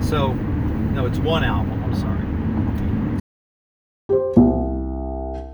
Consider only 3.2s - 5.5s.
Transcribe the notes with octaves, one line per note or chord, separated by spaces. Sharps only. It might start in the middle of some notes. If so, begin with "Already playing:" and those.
G4 C5
C2